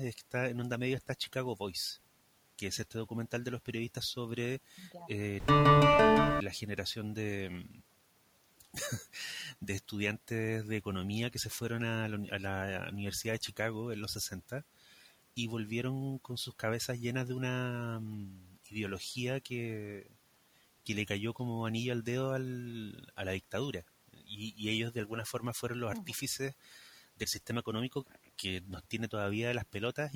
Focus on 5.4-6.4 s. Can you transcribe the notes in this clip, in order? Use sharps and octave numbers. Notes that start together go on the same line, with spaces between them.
D3
D3
D4
A3
D3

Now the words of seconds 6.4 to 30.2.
la generación de de estudiantes de economía que se fueron a la, Universidad de Chicago en los 60 y volvieron con sus cabezas llenas de una mm, ideología que, que le cayó como anillo al dedo al, a la dictadura. Y, ellos de alguna forma fueron los artífices del sistema económico que nos tiene todavía de las pelotas